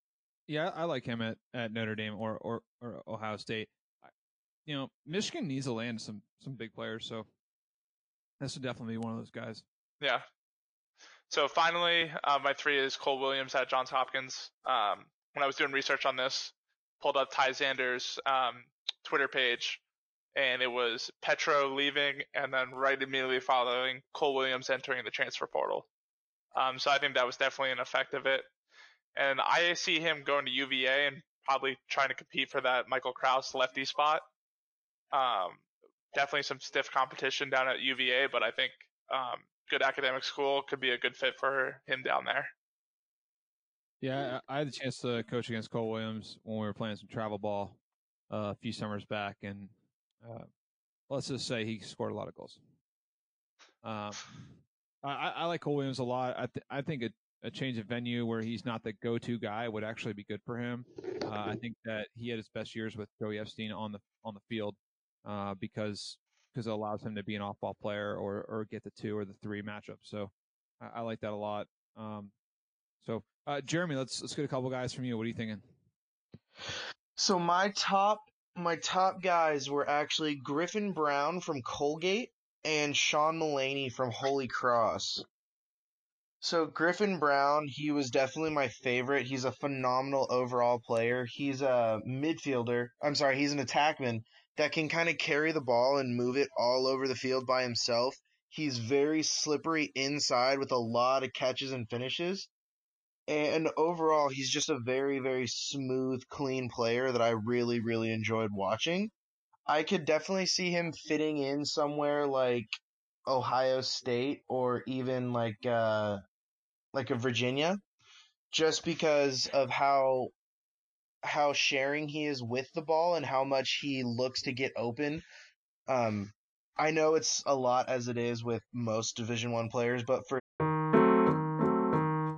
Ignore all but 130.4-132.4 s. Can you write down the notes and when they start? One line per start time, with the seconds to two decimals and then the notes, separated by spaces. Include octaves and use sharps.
130.60 D#3
130.93 F#3 A3 C4
131.27 D#3
131.59 F#3 A3 C4
131.93 D#3